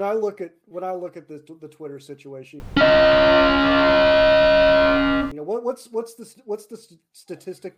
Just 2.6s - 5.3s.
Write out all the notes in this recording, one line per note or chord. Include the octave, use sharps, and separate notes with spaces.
C#4 D#5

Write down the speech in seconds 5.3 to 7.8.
you know, what, what's what's the what's the statistic